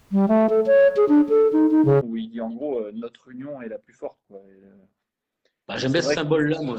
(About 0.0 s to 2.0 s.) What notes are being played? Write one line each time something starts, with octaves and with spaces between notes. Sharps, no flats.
G3
A3
A4
C#5
G#4
D4
A4
D#4
D#4
C#3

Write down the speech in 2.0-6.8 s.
où il dit en gros notre union est la plus forte. Quoi. Et, Bah, j'aime bien ce que- symbole-là, moi.